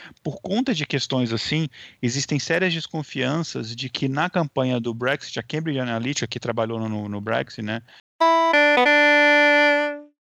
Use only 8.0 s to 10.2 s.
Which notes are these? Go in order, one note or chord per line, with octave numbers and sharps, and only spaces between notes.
E4
D4
B3
D4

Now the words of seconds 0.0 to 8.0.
Por conta de questões assim, existem sérias desconfianças de que na campanha do Brexit, a Cambridge Analytica, que trabalhou no, no Brexit, né,